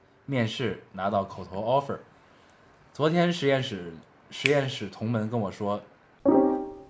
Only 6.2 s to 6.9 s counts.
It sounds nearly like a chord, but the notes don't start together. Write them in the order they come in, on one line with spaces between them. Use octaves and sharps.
C#4 D#4 G4 C4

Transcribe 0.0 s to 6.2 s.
面试拿到口头 offer。昨天实验室实验室同门跟我说，